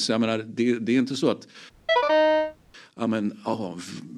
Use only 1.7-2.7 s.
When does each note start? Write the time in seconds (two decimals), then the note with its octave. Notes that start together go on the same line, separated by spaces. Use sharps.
1.89 E5
1.96 B4
2.02 D5
2.09 D#4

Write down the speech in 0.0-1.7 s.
Så jag menar, det, det är inte så att